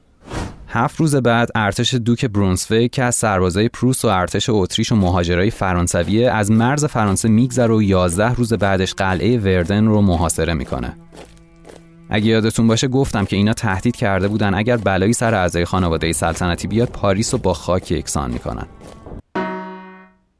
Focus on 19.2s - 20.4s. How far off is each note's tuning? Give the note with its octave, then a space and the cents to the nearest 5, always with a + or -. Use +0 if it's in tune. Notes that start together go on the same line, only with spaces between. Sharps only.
F#3 +25 D#4 +40 F#4 +0